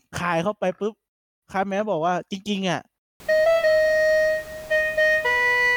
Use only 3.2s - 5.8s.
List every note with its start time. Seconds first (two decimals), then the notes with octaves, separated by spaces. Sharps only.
3.29 D#5
3.46 E5
3.64 D#5
4.71 D#5
4.97 D#5
5.25 B4